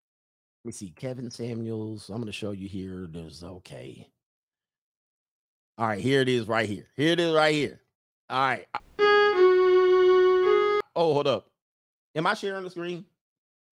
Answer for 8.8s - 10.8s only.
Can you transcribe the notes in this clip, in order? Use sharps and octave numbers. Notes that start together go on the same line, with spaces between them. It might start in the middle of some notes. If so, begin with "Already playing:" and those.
G#4
F#4
G#4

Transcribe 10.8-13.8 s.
Oh, hold up. Am I sharing the screen?